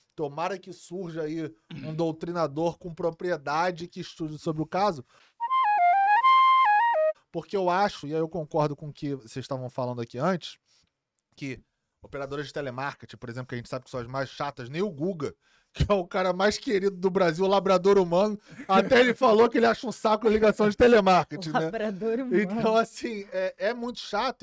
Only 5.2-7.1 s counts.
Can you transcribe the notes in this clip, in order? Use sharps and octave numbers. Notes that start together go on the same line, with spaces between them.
A#5
C6
G#5
F5
G5
G#5
A#5
C6
G#5
A#5
D#5